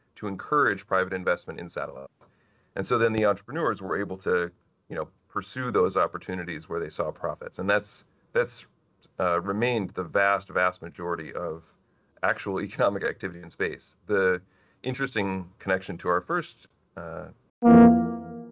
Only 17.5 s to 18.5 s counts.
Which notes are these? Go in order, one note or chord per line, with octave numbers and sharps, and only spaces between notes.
F2 E3 A#3